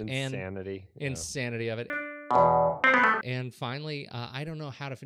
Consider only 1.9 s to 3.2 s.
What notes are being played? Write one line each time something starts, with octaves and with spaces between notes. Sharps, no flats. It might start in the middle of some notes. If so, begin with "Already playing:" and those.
Already playing: D4
E2 B2
C4
B3
A3